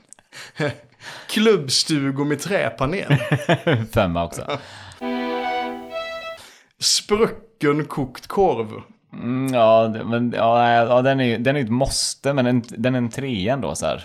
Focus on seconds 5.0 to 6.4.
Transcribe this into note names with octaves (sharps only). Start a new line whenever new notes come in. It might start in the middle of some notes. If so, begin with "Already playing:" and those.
Already playing: B3 E4 G4
F#5
E5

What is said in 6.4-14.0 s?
Sprucken kokt korv. Mm, ja, det- men ja, ja, den är ju den är ett måste, men en, den är en trea ändå så här.